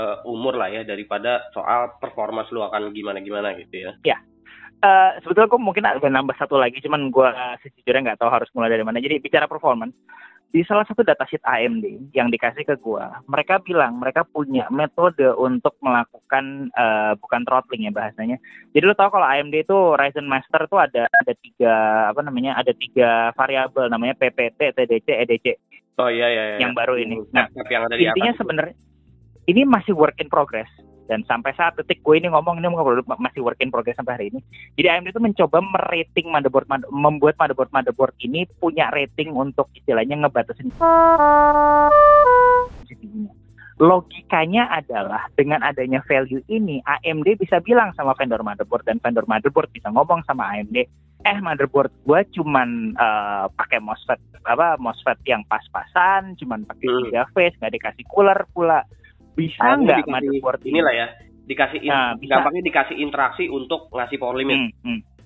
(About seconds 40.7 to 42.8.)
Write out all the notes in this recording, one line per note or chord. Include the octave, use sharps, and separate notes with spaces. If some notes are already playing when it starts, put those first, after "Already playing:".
E4
D4
D4
D5
B4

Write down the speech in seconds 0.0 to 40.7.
umur lah ya daripada soal performa lu akan gimana gimana gitu ya. Ya. Uh, sebetulnya gue mungkin ada nambah satu lagi, cuman gue sejujurnya nggak tahu harus mulai dari mana. Jadi bicara performance, di salah satu datasheet AMD yang dikasih ke gua, mereka bilang mereka punya metode untuk melakukan uh, bukan throttling ya bahasanya. Jadi lo tau kalau AMD itu Ryzen Master tuh ada ada tiga apa namanya ada tiga variabel namanya PPT, TDC, EDC. Oh iya iya. iya. Yang baru ini. Nah, yang ada di intinya sebenarnya ini masih work in progress dan sampai saat detik gue ini ngomong ini masih work in progress sampai hari ini. Jadi AMD itu mencoba merating motherboard, membuat motherboard motherboard ini punya rating untuk istilahnya ngebatasin